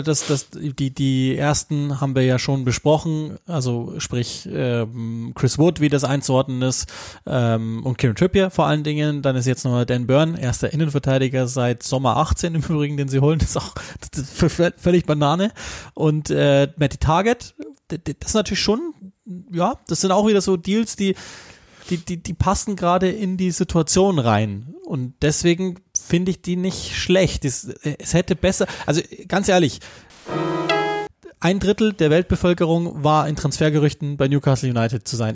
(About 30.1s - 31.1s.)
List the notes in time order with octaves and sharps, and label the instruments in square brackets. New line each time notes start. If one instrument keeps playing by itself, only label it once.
[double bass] D#3 F#3 [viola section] F3 E4 D#5
[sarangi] G#4 [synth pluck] E5